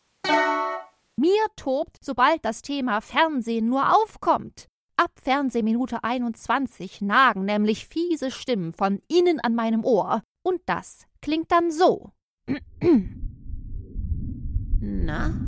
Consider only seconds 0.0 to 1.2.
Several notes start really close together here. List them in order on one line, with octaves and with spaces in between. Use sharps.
F#4 D4 E5